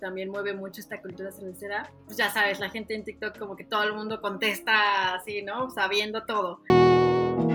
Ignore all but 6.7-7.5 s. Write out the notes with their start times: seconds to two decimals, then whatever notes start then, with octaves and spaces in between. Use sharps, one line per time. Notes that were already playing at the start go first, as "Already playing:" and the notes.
Already playing: E1 E2 B2 G#3 F#4
7.37 E3 A#3